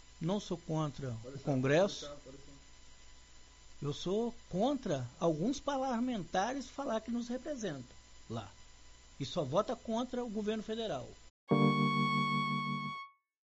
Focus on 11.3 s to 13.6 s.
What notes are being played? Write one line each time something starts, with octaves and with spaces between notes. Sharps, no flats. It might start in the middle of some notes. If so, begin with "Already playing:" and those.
D3 G3 A#3 C#6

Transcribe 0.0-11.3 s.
não sou contra o Congresso. Eu sou contra alguns parlamentares falar que nos representam lá. E só vota contra o governo federal.